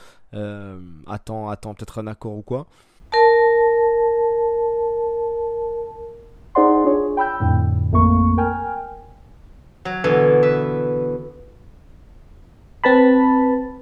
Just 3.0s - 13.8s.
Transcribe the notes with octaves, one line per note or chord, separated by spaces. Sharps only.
A#4 A5
D#4 G#4 C5 D5 F#5 C6
D4 F4 G#4 C#5
G5 B5 E6 G6
F2 A2 D3
A1 F2 A3 A#3 C#6
A#4 G5 G#5 F6
F#3
B2 D3 E3
B4 E5
C4 B4 A5 B5